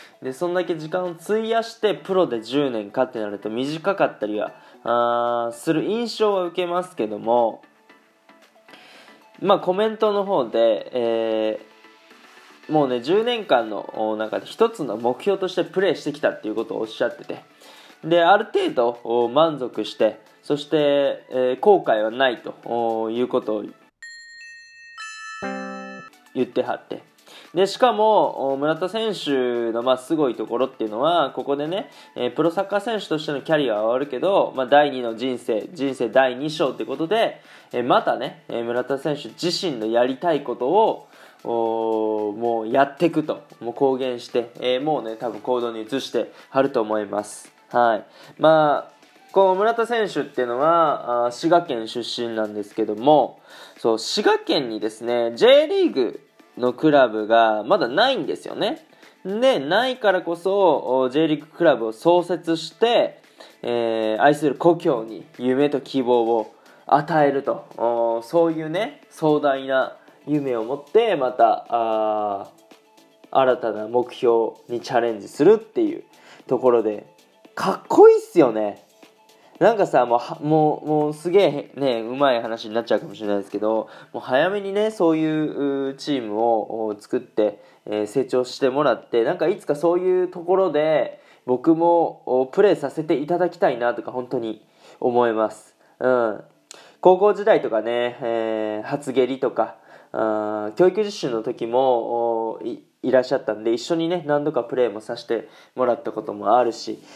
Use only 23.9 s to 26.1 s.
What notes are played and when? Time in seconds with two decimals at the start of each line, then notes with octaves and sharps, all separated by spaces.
24.02 A#6
24.41 E7
24.98 E6 A6 E7
25.42 G3 C4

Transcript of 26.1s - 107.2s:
言ってはって。でしかも村田選手のまあすごいところっていうのはここでね、えー、プロサッカー選手としてのキャリアは終わるけど、まあ、第2の人生人生第2章ってことで、えー、またね、えー、村田選手自身のやりたいことをもうやっていくともう公言して、えー、もうね多分行動に移してはると思います。はい。まあこの村田選手っていうのはあ滋賀県出身なんですけども そう滋賀県にですね J リーグ のクラブがまだないんですよね。でないからこそ J リーグクラブを創設して、えー、愛する故郷に夢と希望を与えると。そういうね壮大な夢を持ってまたあ新たな目標にチャレンジするっていうところでかっこいいっすよね。なんかさもうもうもうすげえねうまい話になっちゃうかもしれないですけどもう早めにねそういうチームを作って、えー、成長してもらってなんかいつかそういうところで僕もプレーさせていただきたいなとか本当に思います。うん。高校時代とかね、えー、初蹴りとかあ教育実習の時もいらっしゃったんで一緒にね何度かプレーもさせてもらったこともあるし、